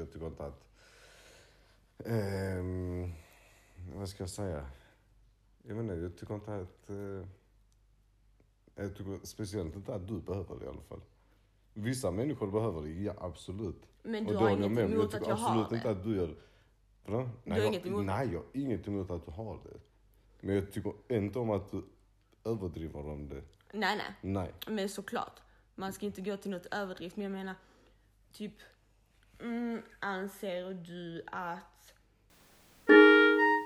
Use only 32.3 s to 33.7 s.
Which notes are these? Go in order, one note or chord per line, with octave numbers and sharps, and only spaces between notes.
D#4 G#4 A#4 A6
A#5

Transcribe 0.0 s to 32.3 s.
Jag tycker inte att... ehm, vad ska jag säga? Jag menar, jag tycker inte att... Eh, jag tycker speciellt inte att du behöver det i alla fall. Vissa människor behöver det, ja absolut. Men du har inget emot jag att jag har absolut det? inte att du gör det. Nej, har jag, inget emot- nej, jag har inget emot att du har det. Men jag tycker inte om att du överdriver om det. Nej, nej. Nej. Men såklart, man ska inte gå till något överdrift. Men jag menar, typ, Mm, anser du att